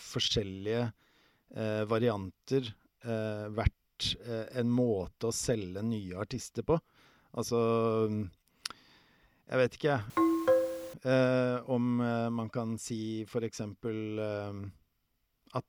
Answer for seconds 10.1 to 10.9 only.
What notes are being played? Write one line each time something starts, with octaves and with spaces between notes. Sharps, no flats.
E4
C5